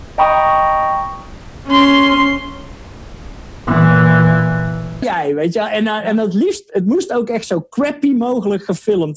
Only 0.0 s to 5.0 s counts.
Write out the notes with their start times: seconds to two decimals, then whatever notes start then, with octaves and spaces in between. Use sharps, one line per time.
0.18 D#5 G5 A#5 B5 C#6 D#6
1.67 C#4 C6
3.67 A#2 E3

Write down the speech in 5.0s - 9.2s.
jij, weet je En, en het liefst, het moest ook echt zo crappy mogelijk gefilmd